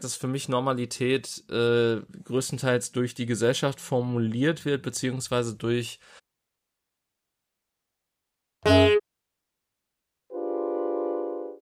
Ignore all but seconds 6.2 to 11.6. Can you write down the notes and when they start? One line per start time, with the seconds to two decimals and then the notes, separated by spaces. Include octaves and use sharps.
8.66 F#2 G#3
10.33 D4 F4 G4 G#4 B4 C5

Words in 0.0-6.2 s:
dass für mich Normalität äh, größtenteils durch die Gesellschaft formuliert wird, beziehungsweise durch